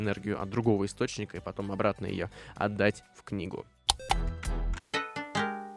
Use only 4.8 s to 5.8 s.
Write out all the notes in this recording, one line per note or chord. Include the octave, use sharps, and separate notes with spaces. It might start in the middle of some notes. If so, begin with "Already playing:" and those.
A4 B4 D#5 F#5
D4
G#3 G4 A#4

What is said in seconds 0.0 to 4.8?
энергию от другого источника и потом обратно ее отдать в книгу.